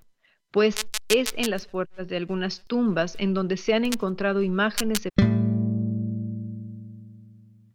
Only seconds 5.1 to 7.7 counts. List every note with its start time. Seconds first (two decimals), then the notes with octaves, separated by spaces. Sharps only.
5.18 A2 G3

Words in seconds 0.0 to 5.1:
pues es en las puertas de algunas tumbas en donde se han encontrado imágenes de